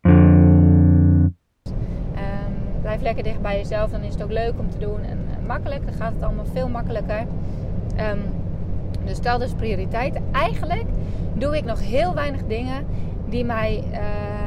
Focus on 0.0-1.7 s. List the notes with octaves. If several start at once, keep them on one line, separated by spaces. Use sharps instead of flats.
F2 D3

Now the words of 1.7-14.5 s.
Um, blijf lekker dicht bij jezelf. Dan is het ook leuk om te doen. En makkelijk. Dan gaat het allemaal veel makkelijker. Um, dus stel dus prioriteiten. Eigenlijk doe ik nog heel weinig dingen die mij uh,